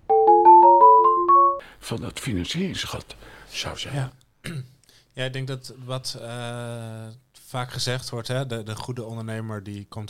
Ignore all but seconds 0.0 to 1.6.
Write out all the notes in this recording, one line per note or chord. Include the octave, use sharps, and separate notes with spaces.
A4 G5
F4 G#5
F4 A5
C#5 A#5
A4 B5
F4
C6
F4
C#6
C#5